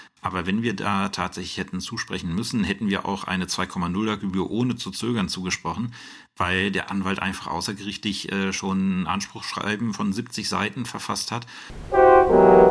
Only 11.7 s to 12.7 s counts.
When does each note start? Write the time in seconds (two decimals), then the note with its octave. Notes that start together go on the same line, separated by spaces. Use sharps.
11.92 E4 F#4 G4 C5
12.29 E3 F#3 G#3 B3 G4 A#4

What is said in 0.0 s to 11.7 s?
Aber wenn wir da tatsächlich hätten zusprechen müssen, hätten wir auch eine 2,0er Gebühr ohne zu zögern zugesprochen, weil der Anwalt einfach außergerichtlich äh, schon ein Anspruchsschreiben von 70 Seiten verfasst hat